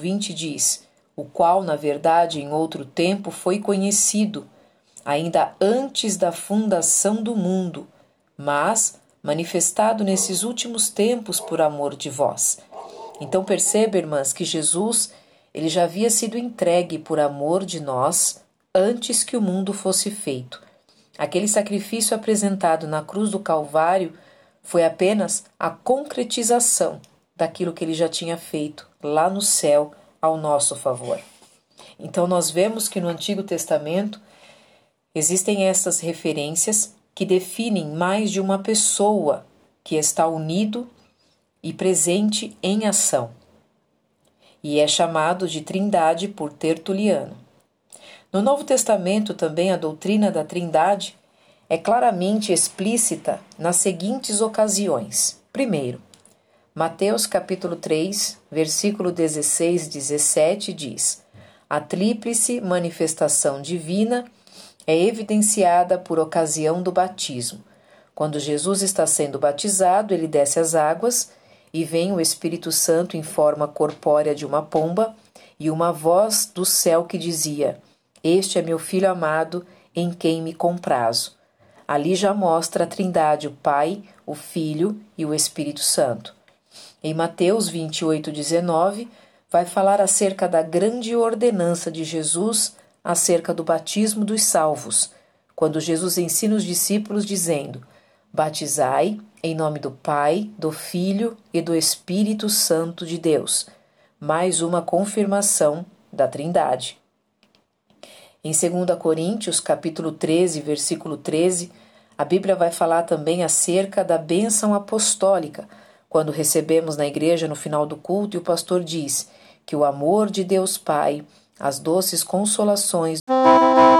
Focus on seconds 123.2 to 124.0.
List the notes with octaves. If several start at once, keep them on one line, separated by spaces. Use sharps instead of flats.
C4
E4
C4
E4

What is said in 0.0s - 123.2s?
20 diz: O qual, na verdade, em outro tempo foi conhecido, ainda antes da fundação do mundo, mas manifestado nesses últimos tempos por amor de vós. Então perceba, irmãs, que Jesus ele já havia sido entregue por amor de nós antes que o mundo fosse feito. Aquele sacrifício apresentado na cruz do Calvário foi apenas a concretização daquilo que ele já tinha feito lá no céu ao nosso favor. Então, nós vemos que no Antigo Testamento existem essas referências que definem mais de uma pessoa que está unido e presente em ação, e é chamado de Trindade por Tertuliano. No Novo Testamento, também a doutrina da Trindade é claramente explícita nas seguintes ocasiões. Primeiro, Mateus capítulo 3, versículo 16 17 diz: A tríplice manifestação divina é evidenciada por ocasião do batismo. Quando Jesus está sendo batizado, ele desce as águas e vem o Espírito Santo em forma corpórea de uma pomba e uma voz do céu que dizia: Este é meu filho amado, em quem me comprazo. Ali já mostra a Trindade, o Pai, o Filho e o Espírito Santo. Em Mateus 28, 19, vai falar acerca da grande ordenança de Jesus acerca do batismo dos salvos, quando Jesus ensina os discípulos dizendo: Batizai em nome do Pai, do Filho e do Espírito Santo de Deus. Mais uma confirmação da Trindade. Em 2 Coríntios, capítulo 13, versículo 13, a Bíblia vai falar também acerca da bênção apostólica, quando recebemos na igreja no final do culto e o pastor diz que o amor de Deus Pai, as doces consolações